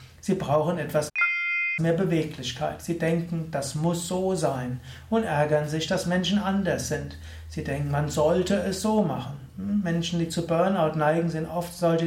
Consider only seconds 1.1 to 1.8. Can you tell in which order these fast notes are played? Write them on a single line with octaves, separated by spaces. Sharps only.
D#7 C7 F6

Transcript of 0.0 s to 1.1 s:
Sie brauchen etwas